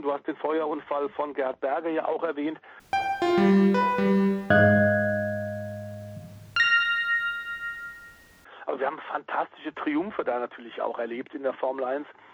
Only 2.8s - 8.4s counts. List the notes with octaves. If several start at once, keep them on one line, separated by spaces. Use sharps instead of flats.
G5
F4
G3
B4
G3
G#2 D#5 F5 F#6 G#6
F6 A#6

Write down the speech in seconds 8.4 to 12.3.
Aber wir haben fantastische Triumphe da natürlich auch erlebt in der Formel 1